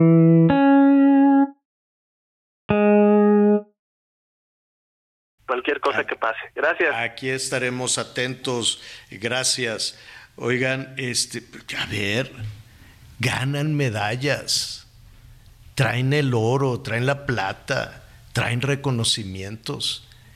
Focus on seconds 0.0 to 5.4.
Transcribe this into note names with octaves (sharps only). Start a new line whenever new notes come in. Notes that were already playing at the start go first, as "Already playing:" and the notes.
Already playing: E3
C#4
G#3